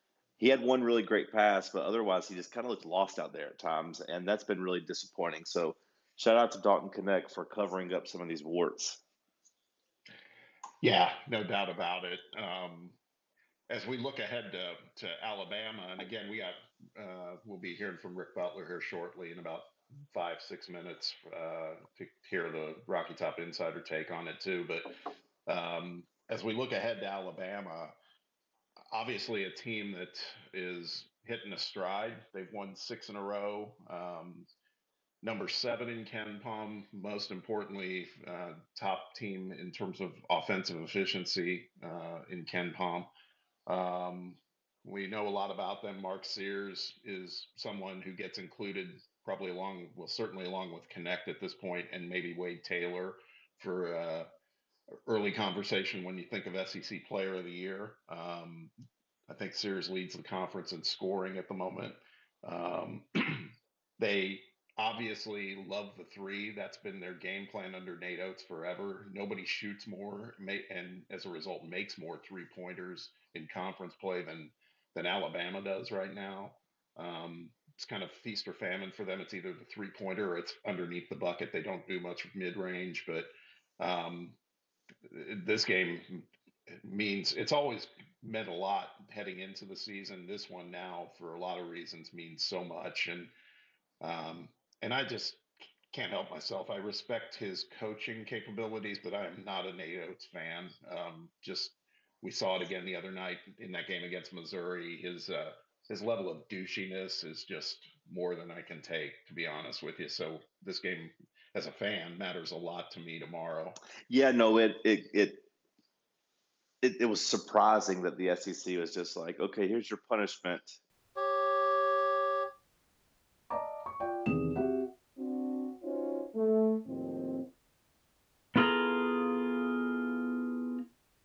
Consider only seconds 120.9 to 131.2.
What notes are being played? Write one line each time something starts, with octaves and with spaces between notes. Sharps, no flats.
G4 C#5
D5 D#5 F5 A5 A#5 D6
C#6
F4 D5 F5 G5
E2 C3 D#3 D#6 E7
C4 F#4 G4 E5 F#5
C4 D4 F#4
C#4 D#4 F4 F#4 C5 C#5
A3
D#2 A2 F3 C4
B3 E4 F4 G#4 A4 A#5